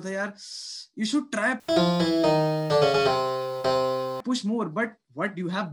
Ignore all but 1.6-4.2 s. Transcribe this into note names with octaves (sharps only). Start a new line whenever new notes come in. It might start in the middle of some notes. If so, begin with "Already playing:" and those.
E4
F3 F4
E3 E4
D#3 D#4
D3 D4
C#3 C#4
C#3 C#4
C3 C4
C3 C4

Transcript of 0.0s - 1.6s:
था, यार you should try